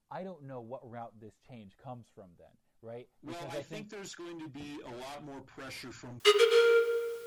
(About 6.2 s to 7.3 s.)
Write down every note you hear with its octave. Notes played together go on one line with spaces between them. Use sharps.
G#4
A#4
A#4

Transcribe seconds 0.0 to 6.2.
I don't know what route this change comes from. Then, right? Because well, I, I think, think there's going to be a lot more pressure from